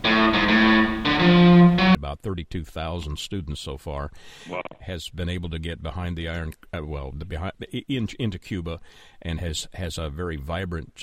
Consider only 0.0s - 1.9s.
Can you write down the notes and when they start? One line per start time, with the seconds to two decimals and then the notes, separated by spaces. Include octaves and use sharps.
0.05 A2
0.33 G#2
0.48 A2
1.05 D3
1.19 F3
1.78 F#3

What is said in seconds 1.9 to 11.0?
About thirty-two thousand students so far. Wow. Has been able to get behind the iron, uh, well, the behind in, into Cuba, and has has a very vibrant